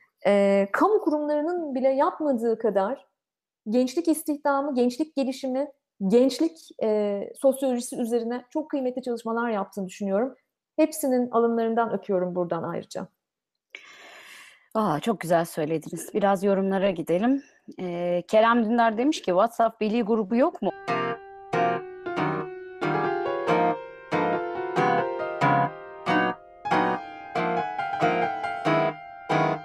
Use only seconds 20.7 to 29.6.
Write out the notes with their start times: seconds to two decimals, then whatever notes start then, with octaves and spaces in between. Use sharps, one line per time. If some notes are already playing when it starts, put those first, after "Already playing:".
Already playing: G4
20.88 C3 F3 A#3
21.53 C3 F3 A#3 F#4
22.06 F4
22.17 F#2 D#3 G3 F#4
22.81 F#2 D#3 G3 F4 G4
22.94 G#4
23.04 F4 G4
23.25 B4 C#5
23.47 G#2 F3 A#3 D#4 A#4 C5
24.12 G#2 F3 A#3 D#4 A4 B4
24.33 F4
24.55 F#4
24.76 F2 C#3 G#3 B3 F4 G4
24.98 A#4 C5
25.19 D#5 F5
25.41 F2 C#3 G#3 B3
26.06 A#2 F#3 B3 D#4
26.65 G#5
26.71 A#2 F#3 B3 D#4 F5 G5
27.35 G#2 F3 A#3 E5 F#5
27.57 F#5 G#5
27.78 F5 G5
27.93 G5
28.00 G#2 F3 A#3 E5 F#5
28.21 F5 G5
28.43 F5 G5
28.65 F#2 D#3 G#3 B3 E4
29.29 F#2 D#3 G#3 B3 E4 F5 G5